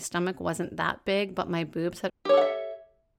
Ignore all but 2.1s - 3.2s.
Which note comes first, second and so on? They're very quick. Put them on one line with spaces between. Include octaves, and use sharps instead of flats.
G4 C#5 A4 F#5 E5